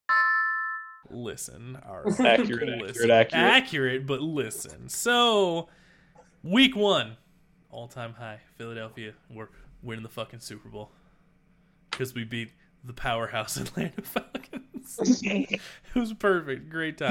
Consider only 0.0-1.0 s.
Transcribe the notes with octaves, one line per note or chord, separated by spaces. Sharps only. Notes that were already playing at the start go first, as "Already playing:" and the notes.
C6 E6 A6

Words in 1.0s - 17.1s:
Listen, all accurate, right. accurate, Listen. accurate. accurate, but listen. So, week one, all time high. Philadelphia, we're winning the fucking Super Bowl because we beat the powerhouse Atlanta Falcons. it was perfect, great time.